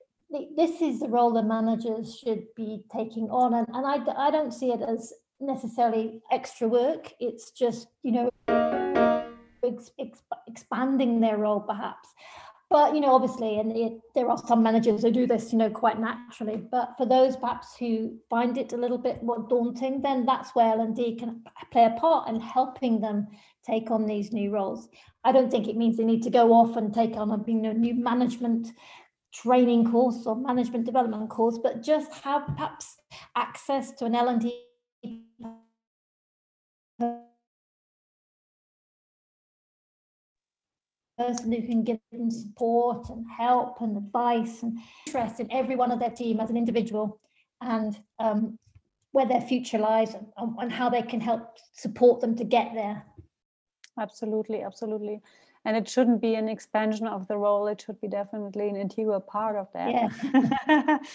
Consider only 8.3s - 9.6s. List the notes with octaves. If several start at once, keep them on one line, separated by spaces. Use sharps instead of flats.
A#3 D#4
C#4 F#4
A#3 D#4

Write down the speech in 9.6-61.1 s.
ex, ex, expanding their role perhaps but you know obviously and there are some managers who do this you know quite naturally. But for those perhaps who find it a little bit more daunting then that's where l&d can play a part in helping them take on these new roles. I don't think it means they need to go off and take on a you know, new management training course or management development course but just have perhaps access to an l&d person who can give them support and help and advice and interest in every one of their team as an individual and um, where their future lies and, and how they can help support them to get there. Absolutely, absolutely. And it shouldn't be an expansion of the role, it should be definitely an integral part of that. Yeah.